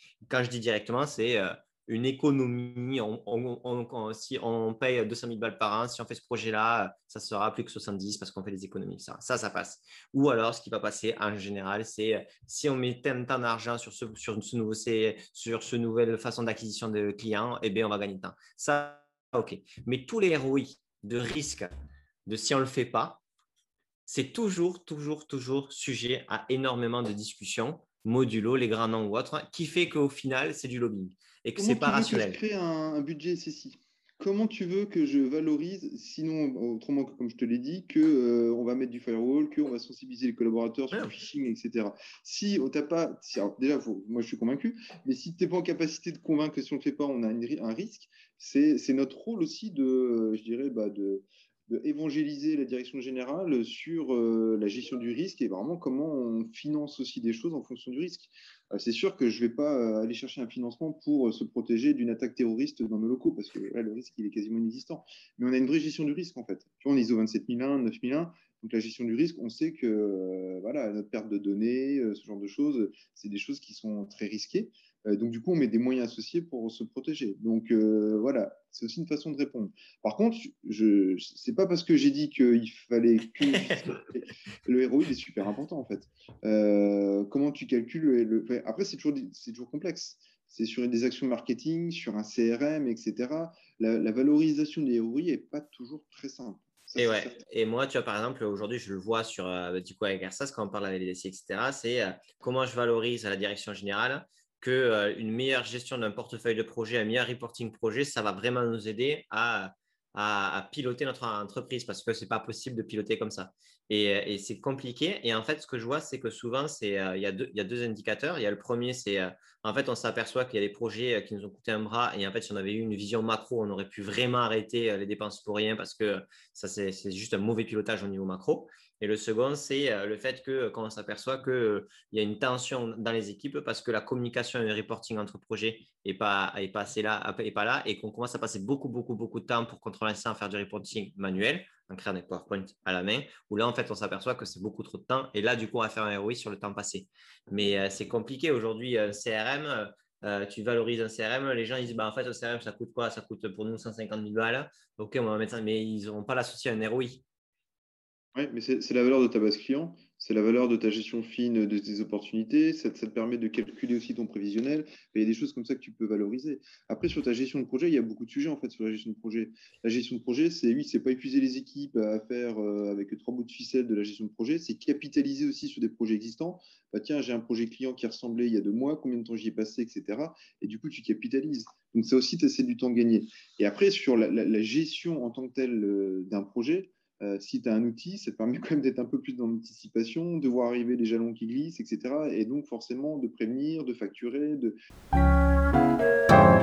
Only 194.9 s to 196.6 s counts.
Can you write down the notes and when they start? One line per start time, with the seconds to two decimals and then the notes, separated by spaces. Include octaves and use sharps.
195.13 C#2 F3 C#4 G5 B6
195.73 C#3 B3 E4 F5 F#5
195.99 A#3 C#5 E5
196.29 F2 G#2 D3 F3 C#4 E4 G4 C5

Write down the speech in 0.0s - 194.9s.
Quand je dis directement, c'est euh, une économie. On, si on paye 200 000 balles par an, si on fait ce projet-là, ça sera plus que 70 parce qu'on fait des économies. Ça, ça, passe. Ou alors, ce qui va passer en général, c'est si on met tant, d'argent sur ce, nouveau, sur ce nouvelle façon d'acquisition de clients, eh bien, on va gagner de temps. Ça, OK. Mais tous les ROI de risque de si on le fait pas, c'est toujours, toujours, toujours sujet à énormément de discussions modulo, les grands noms ou autres, qui fait qu'au final, c'est du lobbying et que c'est pas rationnel. Que je crée un, budget SSI Comment tu veux que je valorise, sinon, autrement que comme je te l'ai dit, qu'on euh, on va mettre du firewall, qu'on va sensibiliser les collaborateurs sur le phishing, etc. Si on t'a pas, déjà, moi je suis convaincu, mais si tu n'es pas en capacité de convaincre que si on ne le fait pas, on a un risque, c'est notre rôle aussi de, je dirais, bah, de, évangéliser la direction générale sur euh, la gestion du risque et vraiment comment on finance aussi des choses en fonction du risque. Euh, c'est sûr que je ne vais pas euh, aller chercher un financement pour se protéger d'une attaque terroriste dans nos locaux parce que là, le risque il est quasiment inexistant. Mais on a une vraie gestion du risque en fait. Tu on ISO 27001, 9001, donc la gestion du risque, on sait que voilà, notre perte de données, ce genre de choses, c'est des choses qui sont très risquées. Euh, donc, du coup, on met des moyens associés pour se protéger. Donc, euh, voilà, c'est aussi une façon de répondre. Par contre, je, c'est pas parce que j'ai dit qu'il fallait que le ROI est super important, en fait. Euh, comment tu calcules le. Après, c'est toujours, c'est toujours complexe. C'est sur des actions marketing, sur un CRM, etc. La, valorisation des ROI n'est pas toujours très simple. et, ouais. et moi, tu vois, par exemple, aujourd'hui, je le vois sur, du coup, avec Ersas, quand on parle avec les DC, etc., c'est comment je valorise à la direction générale qu'une euh, meilleure gestion d'un portefeuille de projet, un meilleur reporting projet, ça va vraiment nous aider à, piloter notre entreprise parce que c'est pas possible de piloter comme ça. Et, et c'est compliqué. Et en fait, ce que je vois, c'est que souvent, c'est euh, il y, a deux, indicateurs. Il y a le premier, c'est euh, en fait, on s'aperçoit qu'il y a des projets qui nous ont coûté un bras. Et en fait, si on avait eu une vision macro, on aurait pu vraiment arrêter les dépenses pour rien parce que ça, c'est juste un mauvais pilotage au niveau macro. Et le second, c'est euh, le fait que euh, quand on s'aperçoit qu'il euh, y a une tension dans les équipes parce que la communication et le reporting entre projets n'est pas, est pas, là, pas là et qu'on commence à passer beaucoup, beaucoup, beaucoup de temps pour contrôler ça, faire du reporting manuel, en créant des PowerPoint à la main, où là, en fait, on s'aperçoit que c'est beaucoup trop de temps. Et là, du coup, on va faire un ROI sur le temps passé. Mais c'est compliqué aujourd'hui, un CRM. tu valorises un CRM, les gens disent bah, en fait, le CRM, ça coûte quoi? Ça coûte pour nous 150 000 balles. Ok, on va mettre ça, mais ils n'auront pas l'associé à un ROI. Oui, mais c'est la valeur de ta base client, c'est la valeur de ta gestion fine de tes opportunités, ça, te permet de calculer aussi ton prévisionnel. Il y a des choses comme ça que tu peux valoriser. Après, sur ta gestion de projet, il y a beaucoup de sujets en fait sur la gestion de projet. La gestion de projet, c'est oui, c'est pas épuiser les équipes à faire euh, avec trois bouts de ficelle de la gestion de projet, c'est capitaliser aussi sur des projets existants. Bah, tiens, j'ai un projet client qui ressemblait il y a deux mois, combien de temps j'y ai passé, etc. Et du coup, tu capitalises. Donc, ça aussi, tu du temps gagné. Et après, sur la, la gestion en tant que telle euh, d'un projet, euh, si tu as un outil, ça te permet quand même d'être un peu plus dans l'anticipation, de voir arriver les jalons qui glissent, etc. Et donc forcément de prévenir, de facturer, de,